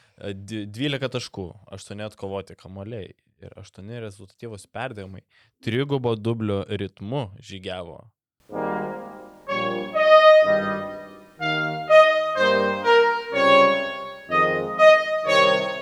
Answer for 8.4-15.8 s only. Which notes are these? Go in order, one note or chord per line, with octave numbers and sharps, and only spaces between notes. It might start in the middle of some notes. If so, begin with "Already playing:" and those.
G#1 G#2 G3 A#3
A#1 A#2 G3 C#5
D#5
G#1 G2 G3
D#2 D#3 A#3 F5
D#5
G2 G3 A#3 C5
A#4
C#2 C3 G3 C#5
F2 D#3 G#3 D#5
D#5
C2 C3 D#3 C#5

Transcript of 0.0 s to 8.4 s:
Mhm. e, d- 12 taškų, 8 atkovoti kamoliai ir 8 rezultatyvus perdavimai. Trigubo dublio ritmu žygiavo.